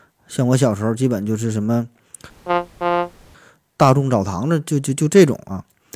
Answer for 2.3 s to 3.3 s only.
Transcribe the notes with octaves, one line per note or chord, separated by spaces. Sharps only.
F3
F3